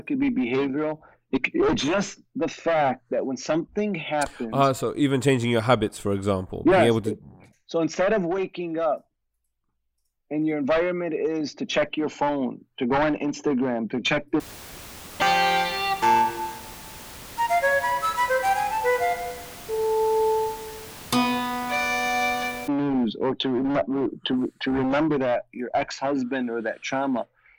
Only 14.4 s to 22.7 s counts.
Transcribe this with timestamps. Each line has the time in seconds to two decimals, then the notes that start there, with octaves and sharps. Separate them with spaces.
15.21 F3 G4
16.02 A#2 A5
17.38 A#5
17.50 F5
17.62 C#5
17.82 B5
18.02 E6
18.16 B5
18.29 C5
18.43 G5
18.55 G#5
18.70 A5
18.84 B4
19.00 F5
19.70 A4
21.12 B3
21.70 D5 F#5